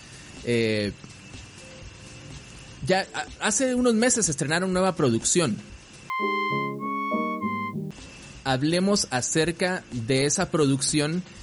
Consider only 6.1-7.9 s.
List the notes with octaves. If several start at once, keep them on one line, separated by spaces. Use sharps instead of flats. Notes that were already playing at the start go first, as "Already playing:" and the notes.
Already playing: C6
G#3 D#4 G4
C#3 F3 G#3 C#4
G#3 C#4 G#4 C#6
G3 A#3 D#4 A#4 D#5
G#2 G3 A#3 C6
D#3 G3